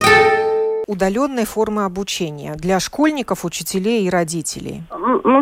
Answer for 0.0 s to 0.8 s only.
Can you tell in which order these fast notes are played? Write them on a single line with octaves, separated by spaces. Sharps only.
D#5 G5 A4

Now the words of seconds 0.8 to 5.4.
удаленной формы обучения для школьников, учителей и родителей? Ну,